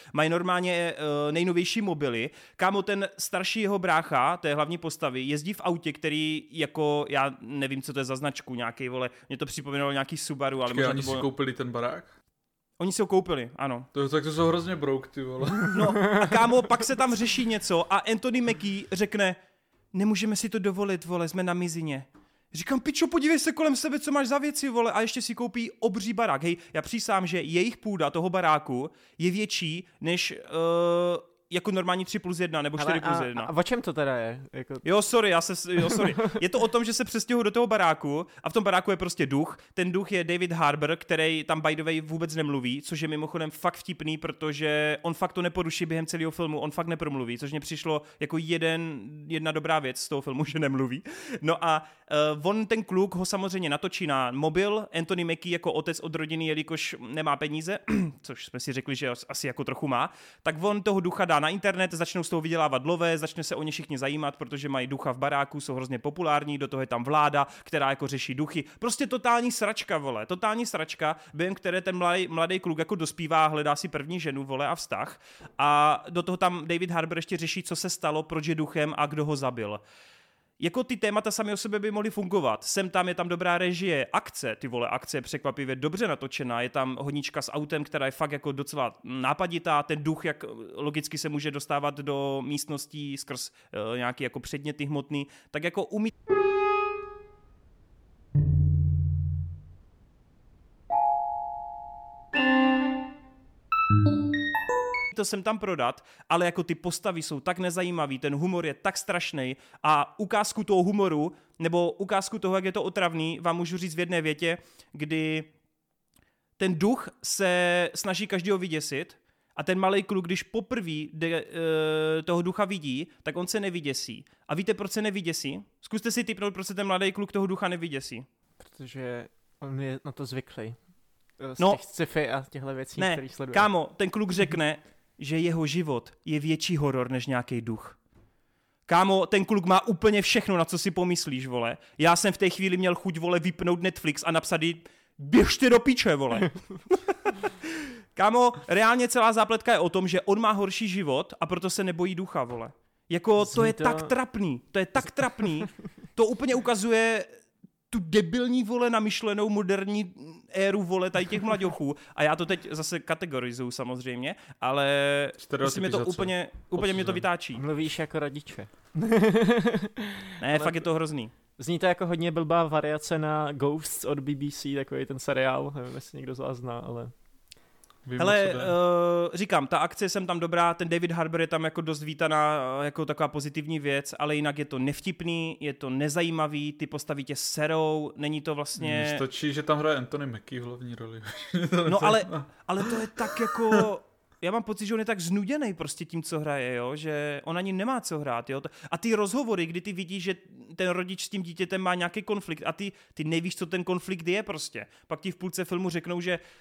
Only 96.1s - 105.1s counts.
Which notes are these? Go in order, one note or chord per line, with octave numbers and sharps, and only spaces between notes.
G4 G#4
F1 D3
F5 G#5 A5
C4 D4 A6 E7 F7
E6
G#2
D4
A#6
A5
B4
C#7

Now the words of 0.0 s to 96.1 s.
Mají normálně uh, nejnovější mobily. Kámo, ten starší jeho brácha, té hlavní postavy, jezdí v autě, který jako, já nevím, co to je za značku, nějaký, vole, mě to připomínalo nějaký Subaru, ale Počkej, možná to bylo... si koupili ten barák? Oni si ho koupili, ano. To, tak to jsou hrozně brouk, ty vole. No a kámo, pak se tam řeší něco a Anthony Mackie řekne, nemůžeme si to dovolit, vole, jsme na mizině. Říkám, pičo, podívej se kolem sebe, co máš za věci, vole, a ještě si koupí obří barák. Hej, já přísám, že jejich půda toho baráku je větší než uh, jako normální 3 plus 1 nebo 4 Ale plus 1. A, a o čem to teda je? Jako... Jo, sorry, já se, jo, sorry. Je to o tom, že se přestěhují do toho baráku a v tom baráku je prostě duch. Ten duch je David Harbour, který tam by the way vůbec nemluví, což je mimochodem fakt vtipný, protože on fakt to neporuší během celého filmu, on fakt nepromluví, což mě přišlo jako jeden, jedna dobrá věc z toho filmu, že nemluví. No a uh, on, ten kluk, ho samozřejmě natočí na mobil, Anthony Mackie jako otec od rodiny, jelikož nemá peníze, což jsme si řekli, že asi jako trochu má, tak on toho ducha dá na internet, začnou z toho vydělávat lové, začne se o ně všichni zajímat, protože mají ducha v baráku, jsou hrozně populární, do toho je tam vláda, která jako řeší duchy. Prostě totální sračka, vole, totální sračka, během které ten mladý, mladý kluk jako dospívá, hledá si první ženu, vole, a vztah. A do toho tam David Harbour ještě řeší, co se stalo, proč je duchem a kdo ho zabil jako ty témata sami o sobě by mohly fungovat. Sem tam je tam dobrá režie, akce, ty vole, akce je překvapivě dobře natočená, je tam hodnička s autem, která je fakt jako docela nápaditá, ten duch, jak logicky se může dostávat do místností skrz uh, nějaký jako předměty hmotný, tak jako umí